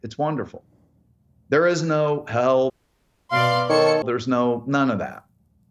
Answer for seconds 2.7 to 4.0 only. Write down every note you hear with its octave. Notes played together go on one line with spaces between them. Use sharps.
B2 D5 F5 C6
D#3 A4 C#5 C#7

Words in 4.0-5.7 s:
There's no none of that.